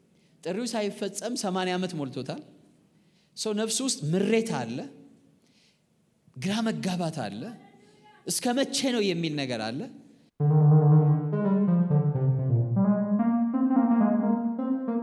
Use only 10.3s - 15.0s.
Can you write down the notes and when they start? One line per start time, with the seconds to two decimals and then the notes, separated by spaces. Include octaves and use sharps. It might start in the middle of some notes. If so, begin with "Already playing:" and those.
10.40 D3
10.50 D#3
10.60 D3
10.71 D#3
10.81 D3
10.92 D#3
11.01 D3
11.32 G#3
11.45 G3
11.68 F3
11.90 D3
12.15 C3
12.39 C3
12.49 A#2
12.76 G3
12.84 G#3
13.19 A#3
13.54 C4
13.70 C4
13.76 A#3
13.90 A#3
14.00 G#3
14.23 A#3
14.58 C4
14.88 A#3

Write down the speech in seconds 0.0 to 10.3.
ጥሪው ሳይፈጸም ሰማንያ ዓመት ሞልቶታል። ሰው ነፍሱ ውስጥ ምሬት አለ፣ ግራ መጋባት አለ፣ እስከ መቼ ነው የሚል ነገር አለ።